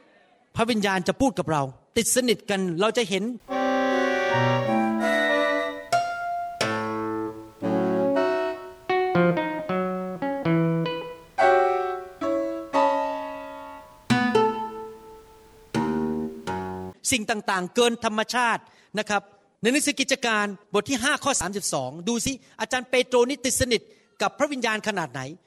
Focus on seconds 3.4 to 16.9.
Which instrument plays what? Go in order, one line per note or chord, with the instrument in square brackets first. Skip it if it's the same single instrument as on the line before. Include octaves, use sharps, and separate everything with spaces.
[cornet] C4 [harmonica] G4 C#5 D5
[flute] F#4
[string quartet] B2 [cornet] A#5
[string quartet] A3 [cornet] E4 [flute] G5
[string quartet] D4 A#6 [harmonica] B4 F#5 [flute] E5
[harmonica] B4 [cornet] D5
[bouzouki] F5
A2
[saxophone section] A2 F#3 [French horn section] C#4
[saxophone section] D#4 F#4 E5
[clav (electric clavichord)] F#4
F3
D#4
F#3
C#4
E3
B4
[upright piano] F#4 G4 C#5 E5 F#5 G5
E4 C#5
C#4 C#5 D#5 A5 B5
[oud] B3
A4
D#2
F#2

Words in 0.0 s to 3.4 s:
พระวิญญาณจะพูดกับเราติดสนิทกันเราจะเห็น